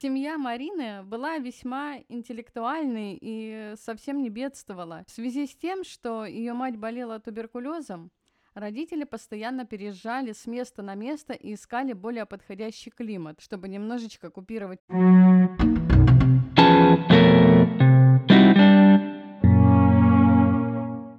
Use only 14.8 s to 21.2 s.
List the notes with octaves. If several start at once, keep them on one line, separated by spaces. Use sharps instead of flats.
F#3
A#3 D#4
E3
B1 F#2
C3 F3
C3
E2 F3 C#4 G#4 B4 A5
F2 B2 A3 B3 A#4 C#5
C3
G3 C4 D#4 E4 F#4
G3 D4
F#2 A#2 A#3 C#4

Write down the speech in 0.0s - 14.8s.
Семья Марины была весьма интеллектуальной и совсем не бедствовала. В связи с тем, что ее мать болела туберкулезом, Родители постоянно переезжали с места на место и искали более подходящий климат, чтобы немножечко купировать